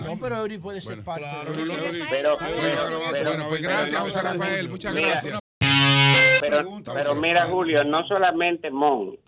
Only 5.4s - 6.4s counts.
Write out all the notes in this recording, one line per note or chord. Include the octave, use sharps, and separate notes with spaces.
C#3
C5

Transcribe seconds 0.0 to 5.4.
No, pero Eury puede ser parte Claro, de no, no, Pero, Bueno, pero- bueno, pues gracias, José Rafael, muchas Mira, gracias.